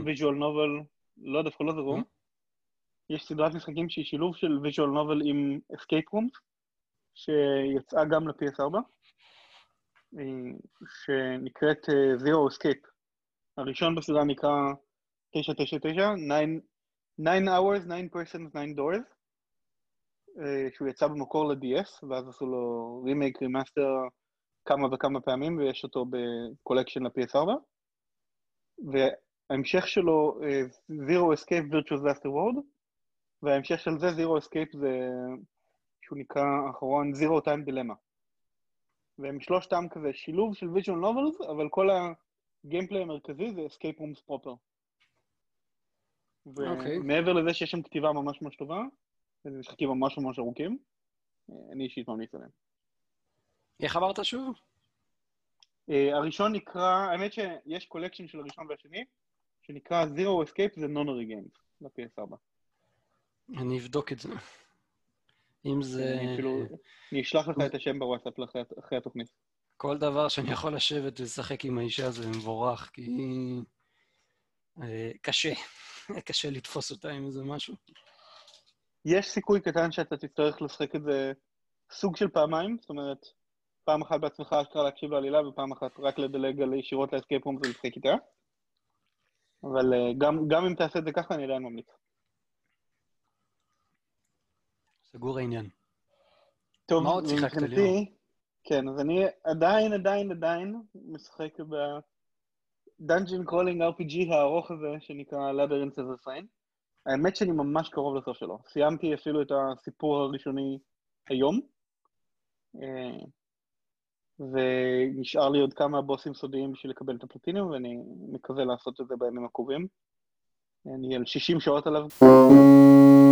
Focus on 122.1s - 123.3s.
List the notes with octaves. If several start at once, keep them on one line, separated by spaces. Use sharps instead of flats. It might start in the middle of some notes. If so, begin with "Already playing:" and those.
C3
C#3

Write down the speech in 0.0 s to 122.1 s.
ויז'ואל נובל, לא דווקא לא דרום. יש סדרת משחקים שהיא שילוב של visual novel עם escape rooms, שיצאה גם ל-PS4, אה, שנקראת Zero Escape. הראשון בסדרה נקרא 999, 9 hours, 9 persons, 9 doors, שהוא יצא במקור ל-DS, ואז עשו לו remake, remaster, כמה וכמה פעמים, ויש אותו ב collection ל-PS4. וההמשך שלו, Zero Escape Virtual Disaster World, וההמשך של זה, Zero Escape, זה שהוא נקרא אחרון Zero Time Dilemma. והם שלושתם כזה שילוב של visual novels, אבל כל הגיימפליי המרכזי זה Rooms proper. אוקיי. ומעבר okay. לזה שיש שם כתיבה ממש ממש טובה, וזה משחקים ממש ממש ארוכים, אני אישית ממליץ עליהם. איך אמרת שוב? Uh, הראשון נקרא, האמת שיש collection של הראשון והשני, שנקרא Zero Escape The Nonary Games, ל-PS4. אני אבדוק את זה. אם זה... אני אפילו, אני אשלח לך את השם בוואטסאפ אחרי התוכנית. כל דבר שאני יכול לשבת ולשחק עם האישה זה מבורך, כי. אה, קשה, קשה לתפוס אותה עם איזה משהו. יש סיכוי קטן שאתה תצטרך לשחק את זה סוג של פעמיים, זאת אומרת, פעם אחת בעצמך אשכרה להקשיב לעלילה, ופעם אחת רק לדלג על ישירות ל escape room ולשחק איתה. אבל אה, גם, גם אם תעשה את זה ככה, אני עדיין ממליץ. סגור העניין. טוב, מה עוד שיחקת ליאור? כן, אז אני עדיין, עדיין, עדיין משחק ב dungeon crawling RPG הארוך הזה, שנקרא Labyrinth of Refrain. האמת שאני ממש קרוב לסוף שלו. סיימתי אפילו את הסיפור הראשוני היום, אה, ונשאר לי עוד כמה בוסים סודיים בשביל לקבל את הפלטינום, ואני מקווה לעשות את זה בימים הקרובים. אני על 60 שעות עליו